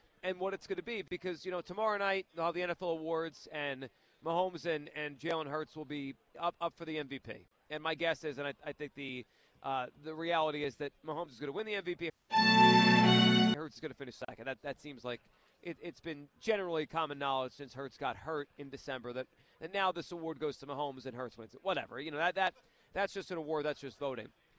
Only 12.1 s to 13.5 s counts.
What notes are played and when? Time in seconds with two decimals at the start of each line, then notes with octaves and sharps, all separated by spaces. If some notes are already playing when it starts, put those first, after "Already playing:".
12.33 B2 F#3 A3 A5
13.07 F#5